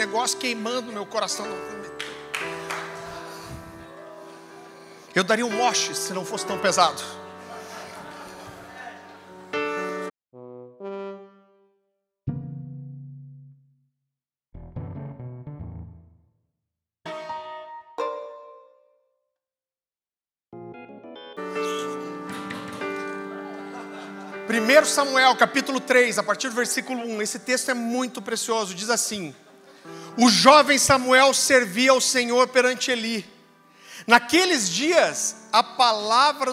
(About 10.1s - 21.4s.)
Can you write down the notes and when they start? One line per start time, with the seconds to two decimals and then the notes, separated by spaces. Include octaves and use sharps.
10.34 B2
10.81 G3
12.27 C#3 E3 A#3 B3
14.54 E1
14.76 F#2 B2 D3 E3
14.95 C#3 A3 C#4
15.19 B2
15.47 D3
15.59 E2 A2
17.05 A3 D#4 F#4
17.29 A#5
17.98 A#4 C5 D5
20.53 A#2 F3 F4 G#4
20.74 B3 F5 G#5
20.89 G#3 C#4
21.04 B3 E4 D5
21.16 G#4 B4 C#5 G6 A6